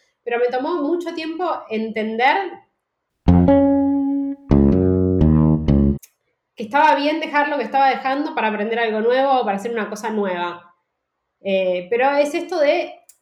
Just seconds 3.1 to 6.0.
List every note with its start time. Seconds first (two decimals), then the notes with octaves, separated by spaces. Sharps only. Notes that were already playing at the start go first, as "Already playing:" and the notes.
3.28 F2
3.48 C#4
4.51 C#2
4.72 F#2
5.21 D#2
5.68 C#2